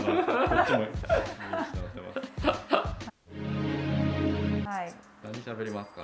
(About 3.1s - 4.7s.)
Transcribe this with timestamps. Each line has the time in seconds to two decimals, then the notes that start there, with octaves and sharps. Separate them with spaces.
3.25 F2 C#3 G#3 D#4